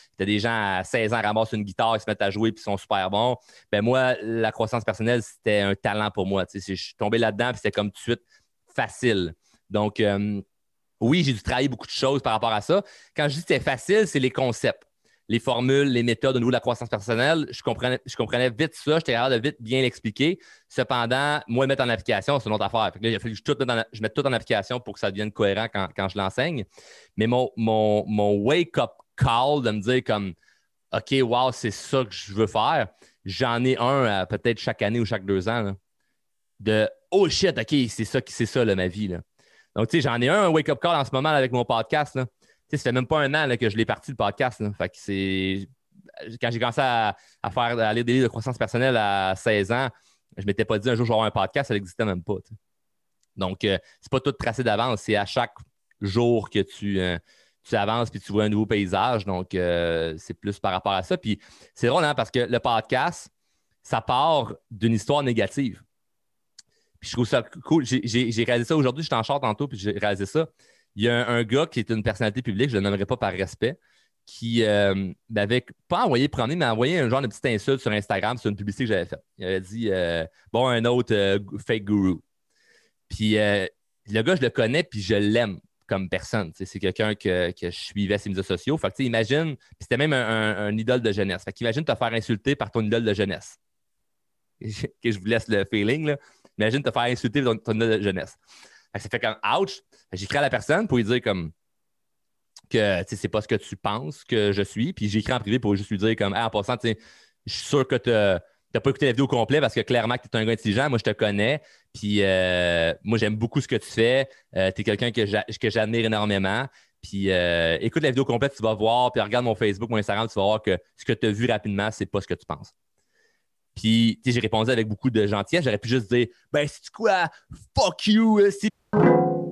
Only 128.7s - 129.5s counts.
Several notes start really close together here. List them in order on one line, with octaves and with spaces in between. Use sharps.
G#3 D#3 F3 C#4 B3